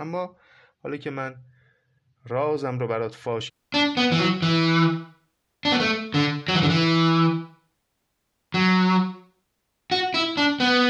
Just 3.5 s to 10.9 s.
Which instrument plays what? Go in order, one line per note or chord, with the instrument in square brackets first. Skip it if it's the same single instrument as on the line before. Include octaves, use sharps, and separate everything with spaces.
[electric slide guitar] D4
B3
E3
F#3
E3
D4
B3
A3
D3
F#3
E3
D3
E3
F#3
F#4
E4
D4
B3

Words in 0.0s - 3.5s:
اما حالا که من رازم رو برات فاش